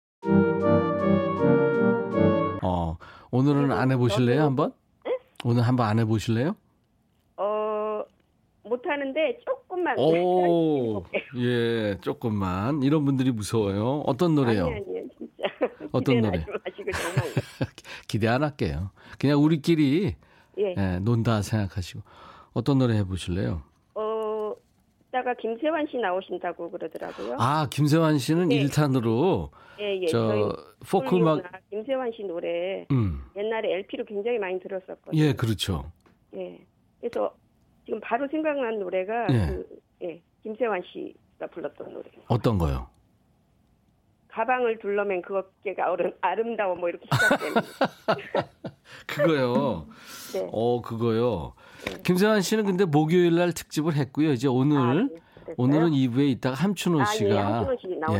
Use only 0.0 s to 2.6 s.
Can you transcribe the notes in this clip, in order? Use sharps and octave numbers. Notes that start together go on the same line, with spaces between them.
G2 E3 G3 A#4
G2 E3 A#3 D4 D5
G2 E3 G3 C#5
C#3 F3 A#3 D4 A#4
A#2 G3 A#3
G2 E3 A3 D4 C#5